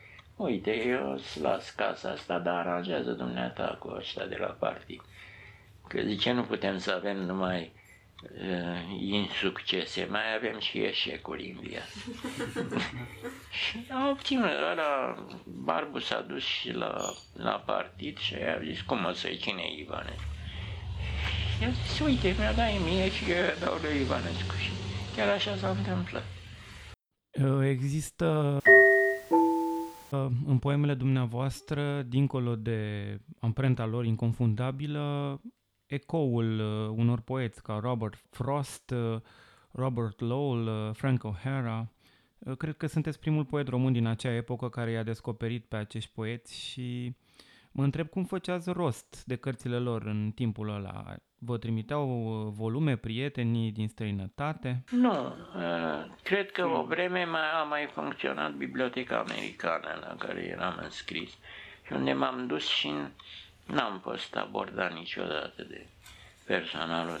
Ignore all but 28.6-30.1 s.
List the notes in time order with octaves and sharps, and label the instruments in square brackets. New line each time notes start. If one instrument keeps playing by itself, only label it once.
[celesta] G4 E5 A#6 B6
E4 B4 A5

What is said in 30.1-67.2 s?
în poemele dumneavoastră, dincolo de amprenta lor inconfundabilă, ecoul uh, unor poeți ca Robert Frost, uh, Robert Lowell, uh, Frank O'Hara. Cred că sunteți primul poet român din acea epocă care i-a descoperit pe acești poeți și mă întreb cum făceați rost de cărțile lor în timpul ăla. Vă trimiteau volume prietenii din străinătate? Nu, cred că o vreme mai a mai funcționat Biblioteca Americană la care eram înscris și unde m-am dus și N-am fost abordat niciodată de personalul